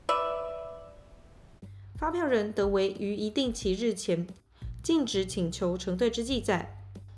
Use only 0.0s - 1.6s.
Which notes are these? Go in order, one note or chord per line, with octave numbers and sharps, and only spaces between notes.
B4 D5 E5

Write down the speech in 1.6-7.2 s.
发票人得为于一定期日前禁止请求承兑之记载。